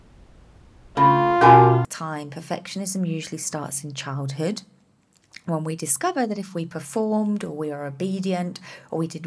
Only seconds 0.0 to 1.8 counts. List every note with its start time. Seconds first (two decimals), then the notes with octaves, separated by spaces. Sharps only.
0.97 C#3 A3 F4
1.41 B2 C#4 F#4 G4 A#4 G#5 A5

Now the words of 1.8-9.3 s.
time. Perfectionism usually starts in childhood when we discover that if we performed or we are obedient or we did